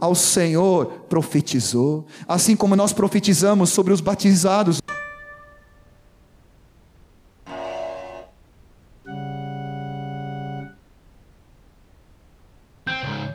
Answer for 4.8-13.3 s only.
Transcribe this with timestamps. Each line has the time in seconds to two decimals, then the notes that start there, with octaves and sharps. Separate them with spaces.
4.88 D5
7.46 F#2 A#2
9.06 C#3 G3 F#5
12.87 C4 G6
13.03 C#2 G#2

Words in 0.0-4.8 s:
ao Senhor, profetizou. Assim como nós profetizamos sobre os batizados